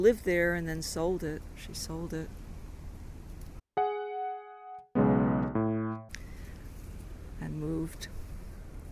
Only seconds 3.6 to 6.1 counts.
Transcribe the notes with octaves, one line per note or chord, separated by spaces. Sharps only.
G#4 F#5
B1 C#3 G#3 B3
A2